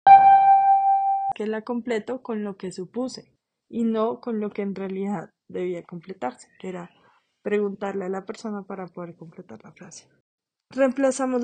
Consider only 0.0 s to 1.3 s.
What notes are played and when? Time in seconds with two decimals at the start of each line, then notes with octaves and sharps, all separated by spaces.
0.07 G5